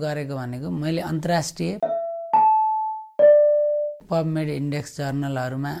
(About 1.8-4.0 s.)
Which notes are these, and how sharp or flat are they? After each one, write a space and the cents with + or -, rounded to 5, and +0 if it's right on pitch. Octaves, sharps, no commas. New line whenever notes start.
E5 +30
A5 -20
D5 +15